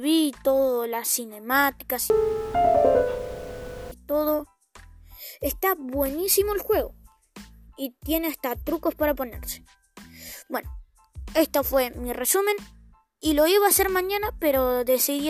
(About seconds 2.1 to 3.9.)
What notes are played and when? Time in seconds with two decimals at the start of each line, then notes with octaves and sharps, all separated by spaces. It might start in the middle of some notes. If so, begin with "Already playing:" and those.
Already playing: G#4 A4
2.54 F5
2.64 E5
2.74 D5
2.85 C5
2.95 B4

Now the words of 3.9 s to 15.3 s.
y todo, está buenísimo el juego. Y tiene hasta trucos para ponerse. Bueno, esto fue mi resumen. Y lo iba a hacer mañana, pero decidí